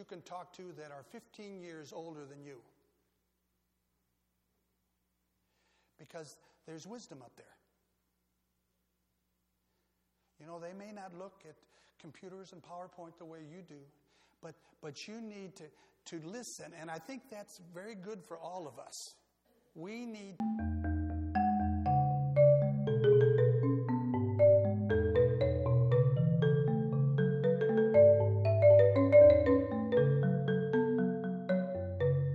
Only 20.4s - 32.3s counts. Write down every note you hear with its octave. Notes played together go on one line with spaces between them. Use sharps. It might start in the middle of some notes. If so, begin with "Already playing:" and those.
Already playing: A3
E2
E2
E2
G#3 F#5
E2
C#3 F#5
C#3
C#3 D5
G#3
B2 A4
G#4
B2
A4
B2 B4
C#4
B3
G#2
G#2 D5
G#3
E2 A4
B2 B4
E2 C#5
B2
C#3 B4
E3
C#3 A4
A3
C#3
F#3 A4
F#3 B4
A4
A3
A4
G#2 D5
G#2
G#2 E5
D5
G#2
B4
C#4 C#5
D5
E2
C#5
C#4 B4
A3
B4
C#3 A4
F#3
F#3 A4
B3 A4
F#3
F#3
F#3 C#5
F#2
C#3 B4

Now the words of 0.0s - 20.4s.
can talk to that are 15 years older than you. Because there's wisdom up there. You know, they may not look at computers and PowerPoint the way you do, but, but you need to, to listen. And I think that's very good for all of us. We need